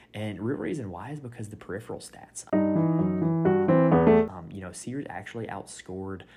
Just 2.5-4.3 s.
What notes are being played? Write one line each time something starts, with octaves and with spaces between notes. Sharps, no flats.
G2 D#4
E3
F#2
E3
G2 F#4
E3 C4
E2 B3
A3